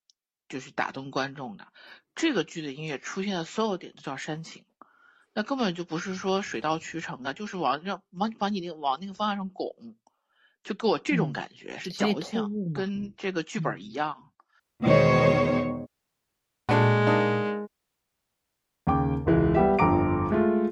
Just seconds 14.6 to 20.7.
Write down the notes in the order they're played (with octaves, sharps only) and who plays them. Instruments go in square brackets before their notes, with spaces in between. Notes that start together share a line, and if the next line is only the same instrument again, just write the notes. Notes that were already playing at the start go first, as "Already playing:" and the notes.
[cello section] E2 B2 D#3 G#3 C5 C#5
[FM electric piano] A#2 [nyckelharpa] G#3 [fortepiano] A3 D4 F#4
[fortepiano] A#3 D4 D#4
[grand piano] D#2 C#3 G5 D6
E1 C#2 E3 G#3
G3 B3 G4 E5
G1 F2 D3 A#5 D6 D7
G#3 A3 F4